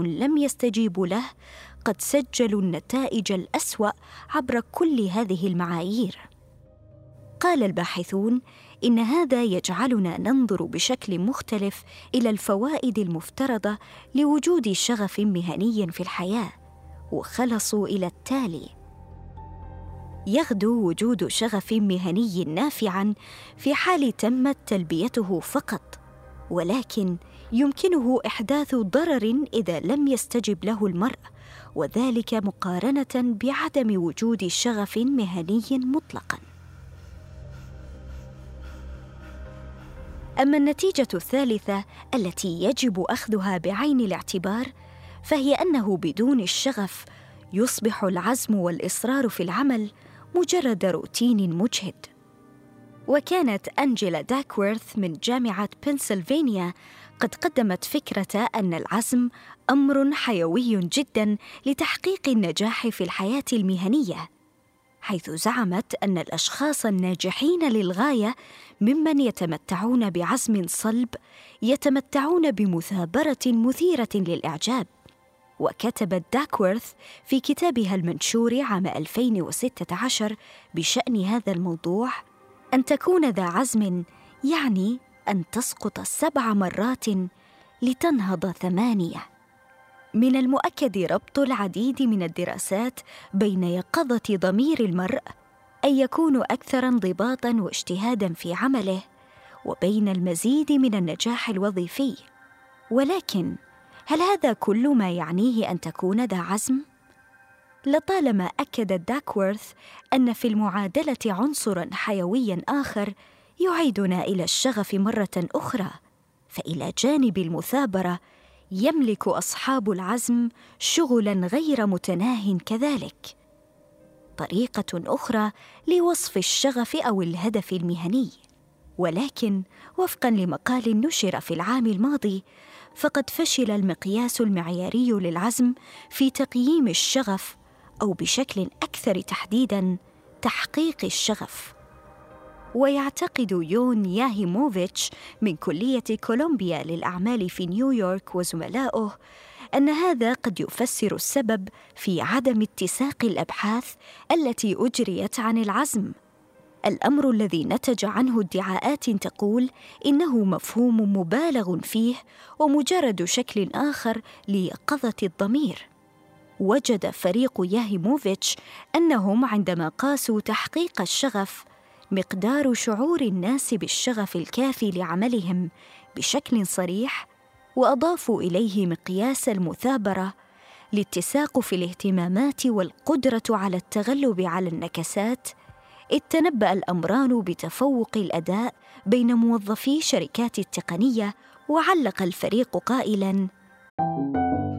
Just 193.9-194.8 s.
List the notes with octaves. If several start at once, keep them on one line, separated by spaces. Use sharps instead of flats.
E3 G5
C#3
F2 F#5
G1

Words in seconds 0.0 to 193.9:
لم يستجيبوا له قد سجلوا النتائج الأسوأ عبر كل هذه المعايير. قال الباحثون إن هذا يجعلنا ننظر بشكل مختلف إلى الفوائد المفترضة لوجود شغف مهني في الحياة. وخلصوا إلى التالي. يغدو وجود شغف مهني نافعا في حال تمت تلبيته فقط ولكن يمكنه إحداث ضرر إذا لم يستجب له المرء وذلك مقارنة بعدم وجود شغف مهني مطلقا. أما النتيجة الثالثة التي يجب أخذها بعين الاعتبار فهي أنه بدون الشغف يصبح العزم والإصرار في العمل مجرد روتين مجهد. وكانت أنجيلا داكورث من جامعة بنسلفانيا قد قدمت فكرة أن العزم أمر حيوي جدا لتحقيق النجاح في الحياة المهنية حيث زعمت أن الأشخاص الناجحين للغاية ممن يتمتعون بعزم صلب يتمتعون بمثابرة مثيرة للإعجاب. وكتبت داكورث في كتابها المنشور عام 2016 بشأن هذا الموضوع أن تكون ذا عزم يعني أن تسقط سبع مرات لتنهض ثمانية. من المؤكد ربط العديد من الدراسات بين يقظة ضمير المرء أن يكون أكثر انضباطا واجتهادا في عمله وبين المزيد من النجاح الوظيفي. ولكن هل هذا كل ما يعنيه أن تكون ذا عزم؟ لطالما أكد داكورث أن في المعادلة عنصرا حيويا آخر يعيدنا إلى الشغف مرة أخرى فإلى جانب المثابرة يملك أصحاب العزم شغلا غير متناه كذلك. طريقة أخرى لوصف الشغف أو الهدف المهني. ولكن وفقا لمقال نشر في العام الماضي فقد فشل المقياس المعياري للعزم في تقييم الشغف أو بشكل أكثر تحديدا تحقيق الشغف. ويعتقد يون ياهيموفيتش من كلية كولومبيا للأعمال في نيويورك وزملائه أن هذا قد يفسر السبب في عدم اتساق الأبحاث التي أجريت عن العزم. الأمر الذي نتج عنه ادعاءات تقول إنه مفهوم مبالغ فيه ومجرد شكل آخر ليقظه الضمير. وجد فريق ياهيموفيتش أنهم عندما قاسوا تحقيق الشغف مقدار شعور الناس بالشغف الكافي لعملهم بشكل صريح وأضافوا إليه مقياس المثابرة الاتساق في الاهتمامات والقدرة على التغلب على النكسات إذ تنبأ الأمران بتفوق الأداء بين موظفي شركات التقنية وعلق الفريق قائلا